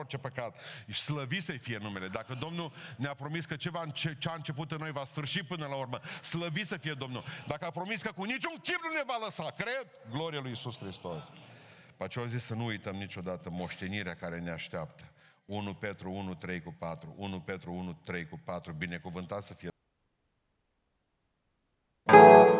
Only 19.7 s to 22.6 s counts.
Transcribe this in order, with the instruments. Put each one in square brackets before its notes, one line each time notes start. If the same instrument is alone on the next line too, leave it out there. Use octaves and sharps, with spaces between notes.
[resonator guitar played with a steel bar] A2 G#4 [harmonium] E3 F#3 A3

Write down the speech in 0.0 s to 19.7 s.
orice păcat, slăvi să fie numele. Dacă Domnul ne-a promis că ceva ce a început în noi va sfârși până la urmă, slăvi să fie Domnul. Dacă a promis că cu niciun chip nu ne va lăsa, cred, gloria lui Isus Hristos. Pe aceea zis să nu uităm niciodată moștenirea care ne așteaptă. 1 Petru 1, 3 cu 4, 1 Petru 1, 3 cu 4, binecuvântat să fie